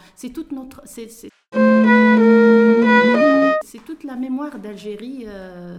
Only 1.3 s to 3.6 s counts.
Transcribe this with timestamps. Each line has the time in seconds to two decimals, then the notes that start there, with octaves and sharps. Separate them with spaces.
1.55 A3 C5
1.87 B4
2.20 A#4
2.76 A#3
2.85 A3 B4
3.02 A3
3.07 A#3
3.18 D4 D#5
3.28 C#4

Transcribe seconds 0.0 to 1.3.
C'est toute, notre, c'est,